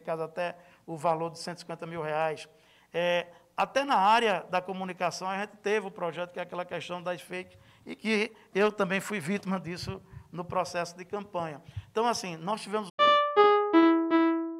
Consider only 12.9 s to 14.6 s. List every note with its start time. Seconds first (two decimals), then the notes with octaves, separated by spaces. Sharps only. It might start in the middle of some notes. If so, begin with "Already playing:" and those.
13.00 D5
13.37 G#4
13.74 E4
14.11 E4